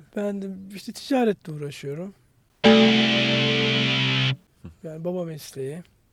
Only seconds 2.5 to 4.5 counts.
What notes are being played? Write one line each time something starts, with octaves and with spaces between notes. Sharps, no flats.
C2 A3 A4 D5